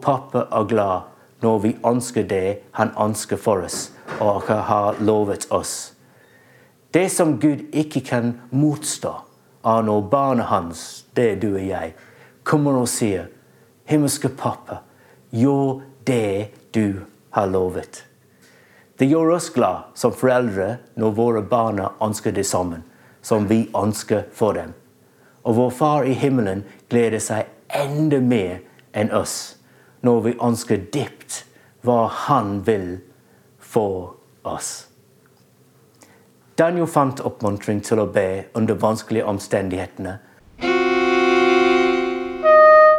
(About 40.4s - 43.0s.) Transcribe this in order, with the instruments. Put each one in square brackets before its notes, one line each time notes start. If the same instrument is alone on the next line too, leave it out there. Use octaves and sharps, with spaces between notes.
[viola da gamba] C4 F4 F#4
[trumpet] D#5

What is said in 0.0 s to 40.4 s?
pappa, er glad når vi ønsker det Han ønsker for oss og har lovet oss. Det som Gud ikke kan motstå, er når barnet hans, det er du og jeg, kommer og sier, 'Himmelske Pappa, gjør det du har lovet'. Det gjør oss glad som foreldre når våre barna ønsker det sammen, som vi ønsker for dem. Og vår Far i himmelen gleder seg enda mer enn oss når vi ønsker dypt hva Han vil for oss. Daniel fant oppmuntring til å be under vanskelige omstendighetene